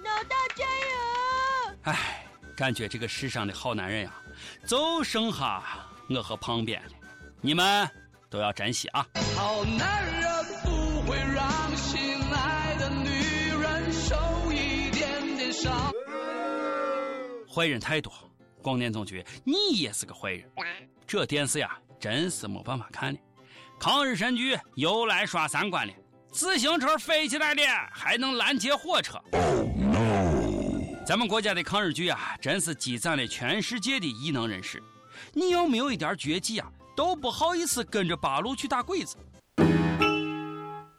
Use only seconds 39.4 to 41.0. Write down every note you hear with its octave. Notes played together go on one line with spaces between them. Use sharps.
E2 G2 D#3 E3
D#3 G#4 E6 E7 F#7